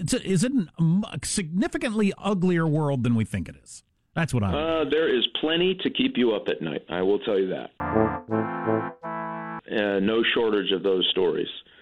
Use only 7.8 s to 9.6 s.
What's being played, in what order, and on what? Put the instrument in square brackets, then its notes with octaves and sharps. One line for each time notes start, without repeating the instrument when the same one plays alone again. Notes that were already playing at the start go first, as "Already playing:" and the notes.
Already playing: [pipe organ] E2 D3 F3 A#3 D4
[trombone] A2
[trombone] A2 [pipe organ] E3 A3 C4 F4
[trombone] A2
[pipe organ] E3 A3 E4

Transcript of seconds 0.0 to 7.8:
It's a, is it a significantly uglier world than we think it is? That's what I. Uh, there is plenty to keep you up at night. I will tell you that.